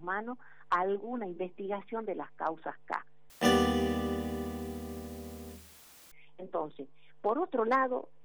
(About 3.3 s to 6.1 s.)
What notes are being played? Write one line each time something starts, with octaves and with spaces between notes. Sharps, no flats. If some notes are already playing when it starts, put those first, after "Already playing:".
D#2 G3 B3 D5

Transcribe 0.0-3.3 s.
manos alguna investigación de las causas K.